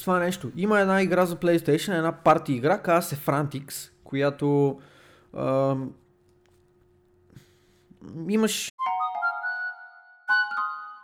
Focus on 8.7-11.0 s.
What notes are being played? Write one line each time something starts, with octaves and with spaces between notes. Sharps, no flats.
C6
F#5 A#5
D#6
F5 G#5
F6
F#6
G#5 C6 F#6
F6
C6 D#6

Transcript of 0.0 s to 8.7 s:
това нещо. Има една игра за PlayStation, една парти игра, казва се Frantix, която ам, имаш,